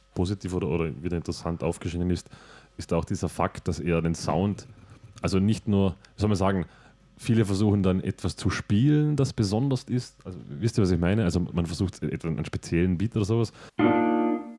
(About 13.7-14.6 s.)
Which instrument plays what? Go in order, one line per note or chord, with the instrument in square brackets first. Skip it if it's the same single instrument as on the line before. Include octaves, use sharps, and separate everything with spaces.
[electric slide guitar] A#3 D4 D#4 F4